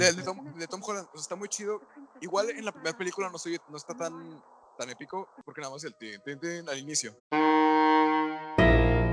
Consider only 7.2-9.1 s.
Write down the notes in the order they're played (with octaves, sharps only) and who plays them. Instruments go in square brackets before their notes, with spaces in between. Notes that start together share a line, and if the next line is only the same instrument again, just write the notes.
[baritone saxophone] D#3
[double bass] A#1 [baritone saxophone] A#3 [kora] E4 D#5 E5